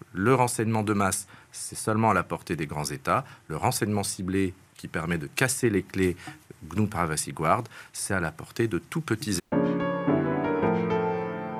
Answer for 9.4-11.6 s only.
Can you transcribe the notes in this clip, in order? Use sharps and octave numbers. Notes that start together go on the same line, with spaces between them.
C#3 F3 A#3 D4 C#5
C#5
F#2 D3 G3 B3 E4
B4
A#4
A2 F3 A3 A#4
A4